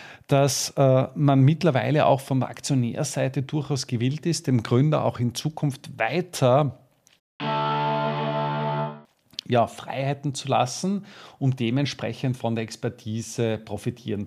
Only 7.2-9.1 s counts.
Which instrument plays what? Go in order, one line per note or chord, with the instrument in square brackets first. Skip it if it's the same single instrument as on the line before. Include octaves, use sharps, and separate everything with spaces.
[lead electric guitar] D3 A3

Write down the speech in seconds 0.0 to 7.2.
dass äh, man mittlerweile auch von der Aktionärseite durchaus gewillt ist, dem Gründer auch in Zukunft weiter